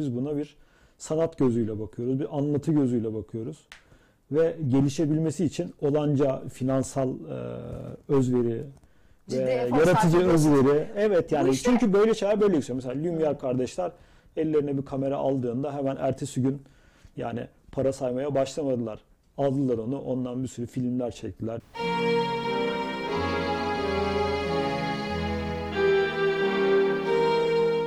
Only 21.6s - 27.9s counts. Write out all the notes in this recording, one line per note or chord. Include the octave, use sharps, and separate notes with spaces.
C#3 F3 A#3 A#4
E3 G3 C4 A#4
F2 E3 A#3 C#4 E4 G#4
E2 C#3 G3 C#4
C#3 E3 G#3 C#4
E2 E3 G#3
E3 A#3 E4 G4
E3 G3 A#3 C#4
E3 G#3 C4 A#4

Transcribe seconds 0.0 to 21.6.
Biz buna bir sanat gözüyle bakıyoruz, bir anlatı gözüyle bakıyoruz ve gelişebilmesi için olanca finansal e, özveri Ciddi ve yaratıcı özveri. Evet yani işte- çünkü böyle şeyler böyle yükseliyor. Mesela Lumière kardeşler ellerine bir kamera aldığında hemen ertesi gün yani para saymaya başlamadılar. Aldılar onu, ondan bir sürü filmler çektiler.